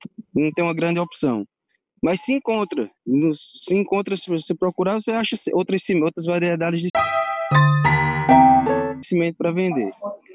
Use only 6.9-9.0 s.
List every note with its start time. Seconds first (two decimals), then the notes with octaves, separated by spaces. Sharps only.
6.95 E5 G5 D#6
7.51 D3 C6 D#6 A6
7.84 D#2 A5 A#5 B6
8.29 E2 C4 E5 G5 A#5
8.66 A4 C#5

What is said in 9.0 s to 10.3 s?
cimento para vender.